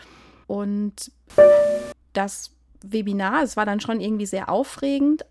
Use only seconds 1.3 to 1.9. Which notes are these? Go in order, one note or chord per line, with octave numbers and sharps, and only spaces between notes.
D5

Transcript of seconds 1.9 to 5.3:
das Webinar, es war dann schon irgendwie sehr aufregend.